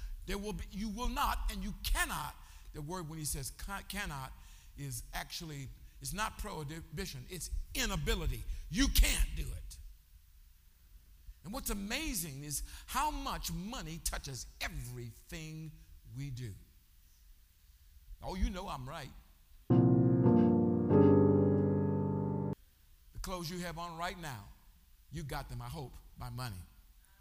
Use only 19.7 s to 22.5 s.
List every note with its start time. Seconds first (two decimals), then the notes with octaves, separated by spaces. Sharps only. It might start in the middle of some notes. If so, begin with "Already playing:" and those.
Already playing: C2 A#2 F3 C4
20.24 G2 F3 A#3
20.89 G1 G2 G3 C#4 G#4